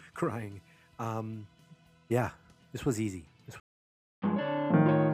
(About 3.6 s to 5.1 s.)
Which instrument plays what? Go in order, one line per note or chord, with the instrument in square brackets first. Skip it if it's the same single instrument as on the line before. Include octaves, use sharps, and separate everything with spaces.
[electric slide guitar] G2 F3 G#3
D3 D4 C#5
[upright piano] A2 D#3 [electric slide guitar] F3
[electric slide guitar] F4 C#5